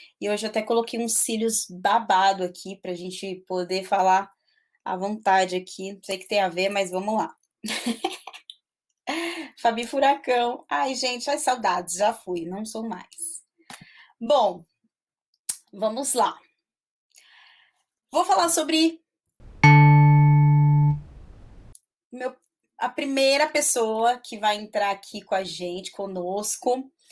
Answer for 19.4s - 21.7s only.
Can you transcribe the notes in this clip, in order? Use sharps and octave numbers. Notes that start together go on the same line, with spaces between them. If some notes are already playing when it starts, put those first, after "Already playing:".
D3 A5 C#7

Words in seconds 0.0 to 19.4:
E hoje até coloquei uns cílios babado aqui para a gente poder falar à vontade aqui. Não sei o que tem a ver, mas vamos lá. Fabi Furacão. Ai, gente, as saudades, já fui, não sou mais. Bom, vamos lá. Vou falar sobre